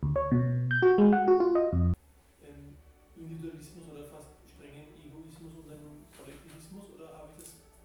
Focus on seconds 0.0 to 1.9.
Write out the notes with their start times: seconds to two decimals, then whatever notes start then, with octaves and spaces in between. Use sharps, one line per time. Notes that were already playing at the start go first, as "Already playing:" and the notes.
0.03 D2
0.16 C#5
0.31 B2
0.71 G6
0.82 F#4
0.98 G#3
1.13 F#5
1.28 F#4
1.40 F4
1.55 D#5
1.73 F2